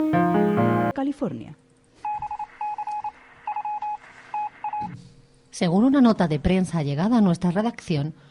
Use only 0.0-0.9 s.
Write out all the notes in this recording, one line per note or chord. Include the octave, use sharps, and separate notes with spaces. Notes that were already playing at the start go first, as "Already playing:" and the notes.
Already playing: D#4
F3
G#3
A#2